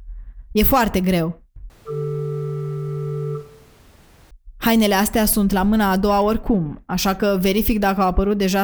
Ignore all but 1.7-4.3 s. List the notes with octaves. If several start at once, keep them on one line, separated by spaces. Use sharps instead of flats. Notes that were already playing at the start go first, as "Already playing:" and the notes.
D3 G4 A4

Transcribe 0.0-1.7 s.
E foarte greu.